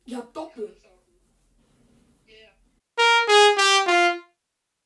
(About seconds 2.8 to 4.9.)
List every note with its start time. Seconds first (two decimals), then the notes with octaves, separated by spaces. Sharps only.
2.98 A#4
3.28 G#4
3.57 G4
3.87 F4